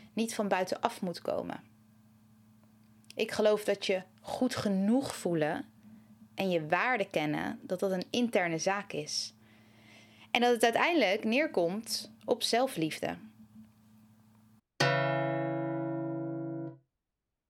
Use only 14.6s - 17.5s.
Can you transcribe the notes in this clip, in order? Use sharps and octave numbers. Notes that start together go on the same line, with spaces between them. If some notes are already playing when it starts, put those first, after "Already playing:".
C#3 E3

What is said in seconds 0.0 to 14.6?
niet van buitenaf moet komen. Ik geloof dat je goed genoeg voelen en je waarde kennen, dat dat een interne zaak is. En dat het uiteindelijk neerkomt op zelfliefde.